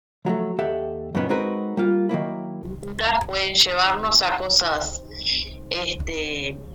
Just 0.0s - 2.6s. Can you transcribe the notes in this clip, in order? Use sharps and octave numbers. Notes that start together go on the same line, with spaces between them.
F3 F#3 G#3 A3
D#2 G4 A4 E5 F#5
F#2 A#2 D#3 B3 C#4
G#3 C4 D#4 F#4 A#4 B4
G3 A#3 F4
D#3 F#3 A#3 E4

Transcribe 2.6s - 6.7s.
preguntas pueden llevarnos a cosas este,